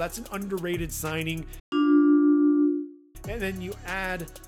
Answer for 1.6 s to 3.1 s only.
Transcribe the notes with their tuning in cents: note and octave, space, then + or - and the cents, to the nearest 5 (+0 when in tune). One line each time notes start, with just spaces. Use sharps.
D4 +0 F4 +20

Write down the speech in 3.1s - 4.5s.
And then you add